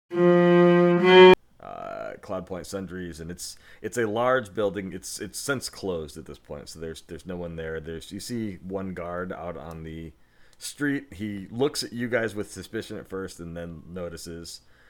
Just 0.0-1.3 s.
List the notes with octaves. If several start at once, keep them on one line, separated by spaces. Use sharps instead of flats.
F3
F#3